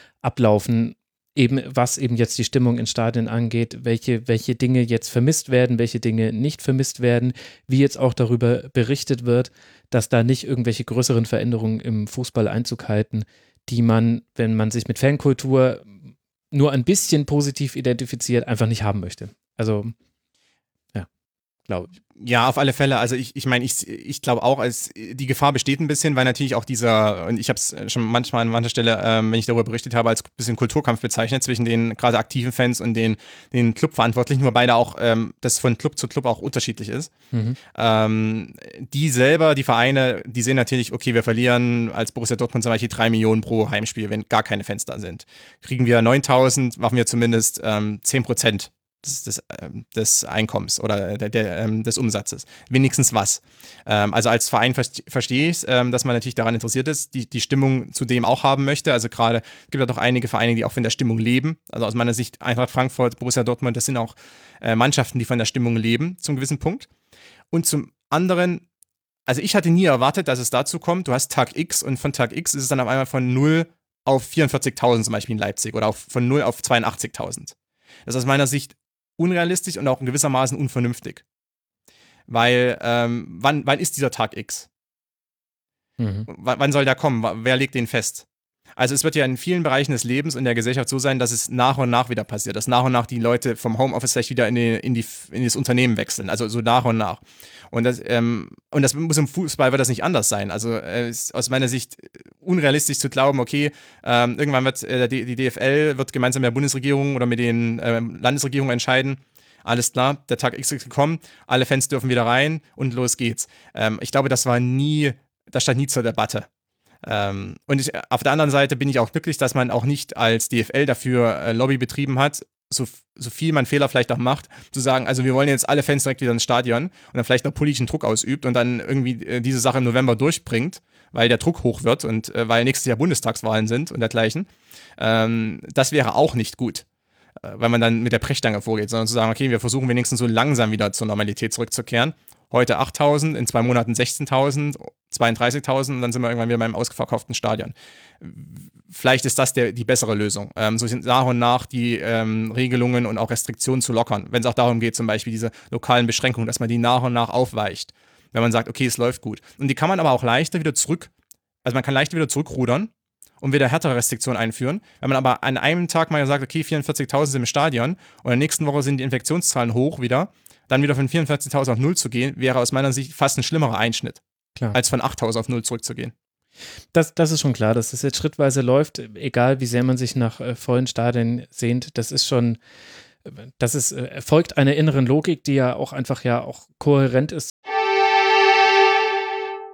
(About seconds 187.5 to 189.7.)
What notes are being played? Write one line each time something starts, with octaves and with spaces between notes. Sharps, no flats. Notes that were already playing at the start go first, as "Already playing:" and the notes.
G4 A4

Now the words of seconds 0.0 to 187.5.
ablaufen eben, was eben jetzt die Stimmung in Stadien angeht, welche, welche Dinge jetzt vermisst werden, welche Dinge nicht vermisst werden, wie jetzt auch darüber berichtet wird, dass da nicht irgendwelche größeren Veränderungen im Fußball Einzug halten, die man, wenn man sich mit Fankultur nur ein bisschen positiv identifiziert, einfach nicht haben möchte. Also, ja, glaube ich. Ja, auf alle Fälle. Also ich, ich meine, ich, ich glaube auch, als die Gefahr besteht ein bisschen, weil natürlich auch dieser, und ich habe es schon manchmal an mancher Stelle, ähm, wenn ich darüber berichtet habe, als ein bisschen Kulturkampf bezeichnet zwischen den gerade aktiven Fans und den, den Clubverantwortlichen, wobei da auch ähm, das von Club zu Club auch unterschiedlich ist. Mhm. Ähm, die selber, die Vereine, die sehen natürlich, okay, wir verlieren als Borussia Dortmund zum Beispiel drei Millionen pro Heimspiel, wenn gar keine Fans da sind. Kriegen wir 9000, machen wir zumindest ähm, 10 Prozent des, des, ähm, des Einkommens oder der, der, ähm, des Umsatzes. Wenigstens was. Ähm, also als Verein verstehe ich es, dass man natürlich daran interessiert ist, die, die Stimmung zudem auch haben möchte. Also gerade es gibt ja doch einige Vereine, die auch von der Stimmung leben. Also aus meiner Sicht Eintracht Frankfurt, Borussia Dortmund, das sind auch äh, Mannschaften, die von der Stimmung leben, zum gewissen Punkt. Und zum anderen, also ich hatte nie erwartet, dass es dazu kommt, du hast Tag X und von Tag X ist es dann auf einmal von 0 auf 44.000 zum Beispiel in Leipzig oder auf, von 0 auf 82.000. Das ist aus meiner Sicht unrealistisch und auch in gewissermaßen unvernünftig. Weil, ähm, wann, wann ist dieser Tag X? Mhm. wann soll der kommen? Wer legt den fest? Also es wird ja in vielen Bereichen des Lebens und der Gesellschaft so sein, dass es nach und nach wieder passiert, dass nach und nach die Leute vom Homeoffice vielleicht wieder in, die, in, die, in das Unternehmen wechseln, also so nach und nach. Und das, ähm, und das muss im Fußball wird das nicht anders sein. Also äh, ist aus meiner Sicht unrealistisch zu glauben, okay, ähm, irgendwann wird äh, die, die, DFL wird gemeinsam mit der Bundesregierung oder mit den ähm, Landesregierungen entscheiden, alles klar, der Tag X ist gekommen, alle Fans dürfen wieder rein und los geht's. Ähm, ich glaube, das war nie, das stand nie zur Debatte. Ähm, und ich, auf der anderen Seite bin ich auch glücklich, dass man auch nicht als DFL dafür äh, Lobby betrieben hat, so, so viel man Fehler vielleicht auch macht, zu sagen, also wir wollen jetzt alle Fans direkt wieder ins Stadion und dann vielleicht noch politischen Druck ausübt und dann irgendwie äh, diese Sache im November durchbringt, weil der Druck hoch wird und äh, weil nächstes Jahr Bundestagswahlen sind und dergleichen. Ähm, das wäre auch nicht gut, äh, weil man dann mit der Brechstange vorgeht, sondern zu sagen, okay, wir versuchen wenigstens so langsam wieder zur Normalität zurückzukehren. Heute 8.000, in zwei Monaten 16.000, 32.000 und dann sind wir irgendwann wieder beim ausverkauften Stadion vielleicht ist das der, die bessere Lösung, ähm, so sind nach und nach die ähm, Regelungen und auch Restriktionen zu lockern. Wenn es auch darum geht, zum Beispiel diese lokalen Beschränkungen, dass man die nach und nach aufweicht, wenn man sagt, okay, es läuft gut. Und die kann man aber auch leichter wieder zurück, also man kann leichter wieder zurückrudern und wieder härtere Restriktionen einführen. Wenn man aber an einem Tag mal sagt, okay, 44.000 sind im Stadion und in der nächsten Woche sind die Infektionszahlen hoch wieder, dann wieder von 44.000 auf Null zu gehen, wäre aus meiner Sicht fast ein schlimmerer Einschnitt, Klar. als von 8.000 auf Null zurückzugehen. Das, das ist schon klar, dass das jetzt schrittweise läuft, egal wie sehr man sich nach äh, vollen Stadien sehnt. Das ist schon, das ist, äh, folgt einer inneren Logik, die ja auch einfach ja auch kohärent ist